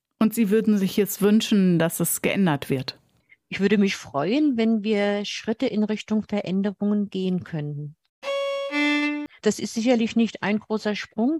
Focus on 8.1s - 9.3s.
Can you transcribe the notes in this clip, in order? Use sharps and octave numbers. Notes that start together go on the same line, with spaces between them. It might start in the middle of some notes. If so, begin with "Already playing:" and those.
C#5
D4